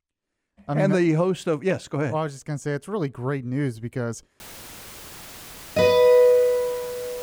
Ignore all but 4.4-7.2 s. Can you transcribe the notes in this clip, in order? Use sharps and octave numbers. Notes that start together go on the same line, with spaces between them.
B4 D#5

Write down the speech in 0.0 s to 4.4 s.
I mean, and the host of yes, go ahead. Well, I was just going to say it's really great news because